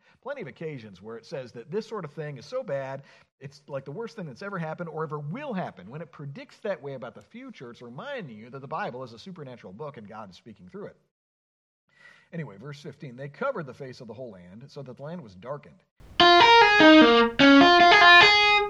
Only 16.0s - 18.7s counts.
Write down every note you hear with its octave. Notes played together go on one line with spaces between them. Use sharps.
F4
A#4
G#4
D#4
A#3
C#4
F4
F4
G#4
F4
G#4